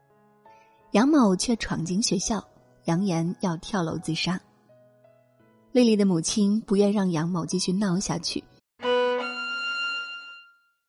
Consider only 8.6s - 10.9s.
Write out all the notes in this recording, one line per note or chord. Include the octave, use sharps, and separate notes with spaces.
B3 B4
F6